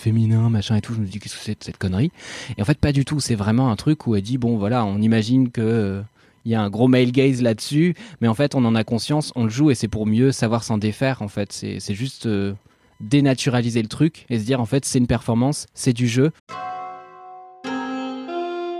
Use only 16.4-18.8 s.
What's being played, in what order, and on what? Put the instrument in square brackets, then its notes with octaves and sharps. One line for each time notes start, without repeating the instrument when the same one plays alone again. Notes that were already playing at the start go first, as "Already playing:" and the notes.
[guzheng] F#4 C5 E5
[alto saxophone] C4 [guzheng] G#4 A#4
[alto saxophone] F4